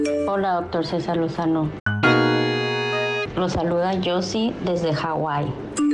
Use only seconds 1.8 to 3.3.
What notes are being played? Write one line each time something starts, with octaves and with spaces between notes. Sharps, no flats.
G#2 F#6
B2 A#3 D#4 G#4 F6
D#5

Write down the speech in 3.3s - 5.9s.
Lo saluda Josie desde Hawái.